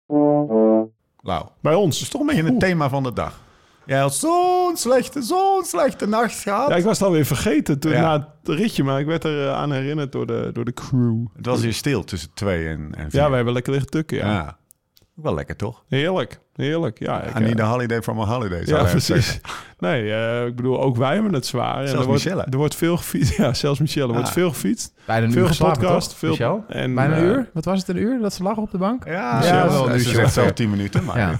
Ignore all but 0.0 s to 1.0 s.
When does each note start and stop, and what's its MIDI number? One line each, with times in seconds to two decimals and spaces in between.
0.11 0.39 50
0.49 0.78 45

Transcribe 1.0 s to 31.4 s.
Lau, Bij ons. dat is toch een beetje het thema van de dag. Jij had zo'n slechte, zo'n slechte nacht gehad. Ja, ik was het alweer vergeten toen, Ja. na het ritje. Maar ik werd er eh, aan herinnerd door de, door de crew. Het was hier stil tussen twee en, en vier. Ja, we hebben lekker liggen tukken. Ja. Ja. Wel lekker, toch? Heerlijk. Heerlijk. Ja, ik, I need eh, holiday from a holiday. Ja, precies. Nee, eh, ik bedoel, ook wij hebben het zwaar. En Zelfs er wordt, Michelle. Er wordt veel gefietst. Ja, zelfs Michelle. Er wordt Ah. veel gefietst. Bijna een Veel uur toch? veel- Michel? en, Bijna een eh, uur? Wat was het, een uur dat ze lag op de bank? Ja, Ja, ja wel een ze zegt zelf 10 minuten, maar Ja.